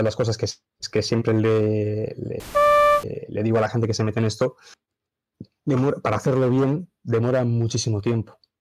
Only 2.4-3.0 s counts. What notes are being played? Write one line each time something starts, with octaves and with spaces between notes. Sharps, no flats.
D5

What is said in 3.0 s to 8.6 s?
le, digo a la gente que se mete en esto, para hacerlo bien demora muchísimo tiempo,